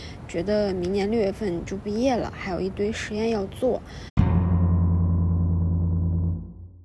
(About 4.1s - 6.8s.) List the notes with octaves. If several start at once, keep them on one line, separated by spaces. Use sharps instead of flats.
A1 F2 F#3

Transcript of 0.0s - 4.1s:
觉得明年六月份就毕业了，还有一堆实验要做。